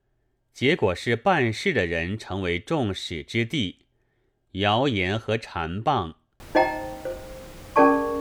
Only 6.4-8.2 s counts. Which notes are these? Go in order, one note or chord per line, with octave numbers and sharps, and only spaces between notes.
D#4 C5 D#5 G5 A#5
C5
C#4 G#4 A#4 D5 A5 C#6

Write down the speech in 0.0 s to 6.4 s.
结果是办事的人成为众矢之的，谣言和缠棒，